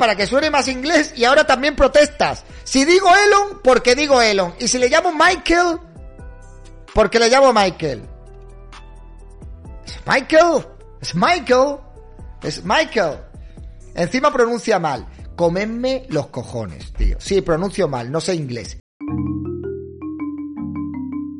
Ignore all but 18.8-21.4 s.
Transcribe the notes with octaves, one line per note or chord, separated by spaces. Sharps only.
D4
F2 C3 G3 A#3 D#4
D4
D#4
F4
G4
D#4
D4
D4
F2 D#3 G3 A#3 D4
D4
C4
D4